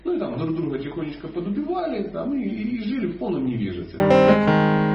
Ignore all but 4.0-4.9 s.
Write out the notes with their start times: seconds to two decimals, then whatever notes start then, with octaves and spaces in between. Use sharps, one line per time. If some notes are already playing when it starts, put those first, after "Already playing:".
Already playing: G2 D#3 G3
4.10 C4
4.28 G#3
4.47 D#3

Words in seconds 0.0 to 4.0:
Ну и там друг друга тихонечко подубивали там, и, и жили в полном невежестве.